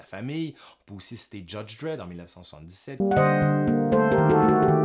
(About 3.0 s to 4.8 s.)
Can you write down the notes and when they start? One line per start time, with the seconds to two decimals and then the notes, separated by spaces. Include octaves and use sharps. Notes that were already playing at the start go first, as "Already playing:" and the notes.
Already playing: G3 A#3
3.11 F#5
3.17 D3 C5 D#5
3.42 D3
3.68 A#3
3.92 A3 A4 C5
4.11 G4 A#4
4.18 D#3
4.29 F#4 A4
4.43 A3
4.48 F#4
4.63 G4
4.68 D#3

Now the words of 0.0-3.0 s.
famille. On peut aussi citer Judge Dredd en 1977,